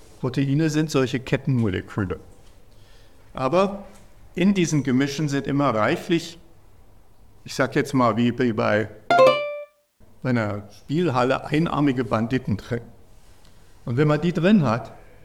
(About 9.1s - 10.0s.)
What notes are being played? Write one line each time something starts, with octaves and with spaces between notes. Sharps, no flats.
F5
C5
D5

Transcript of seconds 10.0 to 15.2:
einer Spielhalle, einarmige Banditen drin. Und wenn man die drin hat